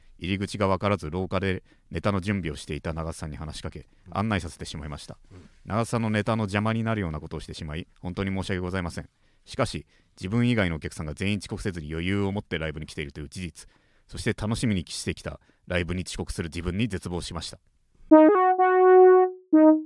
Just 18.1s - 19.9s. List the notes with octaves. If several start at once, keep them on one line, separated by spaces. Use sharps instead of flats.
D#4
G#4
F#4
F#4
D#4